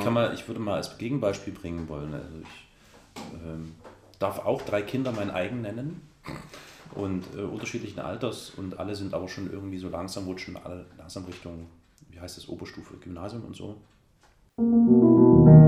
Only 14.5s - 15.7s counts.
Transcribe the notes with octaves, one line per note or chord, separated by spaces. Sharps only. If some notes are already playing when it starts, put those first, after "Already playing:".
A#3
A#3
B2
E4
B2
D#2
D#3